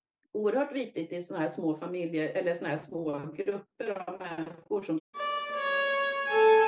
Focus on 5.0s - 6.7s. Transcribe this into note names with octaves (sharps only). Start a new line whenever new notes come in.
D5
C#5
A4 G#5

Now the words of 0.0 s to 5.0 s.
oerhört viktigt i sådana här små familjer eller sådana här små grupper av människor som